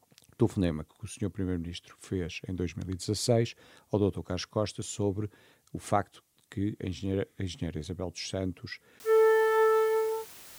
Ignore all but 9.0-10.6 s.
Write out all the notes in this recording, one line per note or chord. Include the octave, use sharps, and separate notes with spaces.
A4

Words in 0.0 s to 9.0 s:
telefonema que o Sr. Primeiro-Ministro fez em 2016 ao Dr. Carlos Costa sobre o facto de que a engenheira, a engenheira Isabel dos Santos